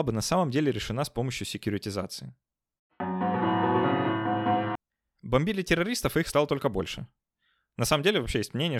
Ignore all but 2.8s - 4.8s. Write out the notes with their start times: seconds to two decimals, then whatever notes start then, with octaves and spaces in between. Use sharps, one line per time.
3.00 F#2
3.21 G#2
3.34 B2
3.42 A2
3.63 B2
3.74 B2
3.83 C#3
4.05 A2
4.25 G#2
4.46 G#2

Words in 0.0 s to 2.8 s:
бы на самом деле решена с помощью секьюритизации.